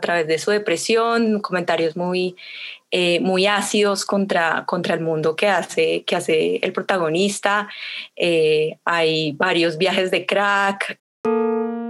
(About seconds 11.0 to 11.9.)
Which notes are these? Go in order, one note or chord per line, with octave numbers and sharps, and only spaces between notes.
A#3 A4